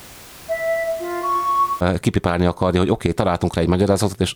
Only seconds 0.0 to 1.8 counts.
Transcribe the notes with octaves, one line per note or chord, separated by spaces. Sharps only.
E5
F4
C#6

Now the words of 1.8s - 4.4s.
kipipálni akarja, hogy oké, okay, találtunk rá egy magyarázatot, és,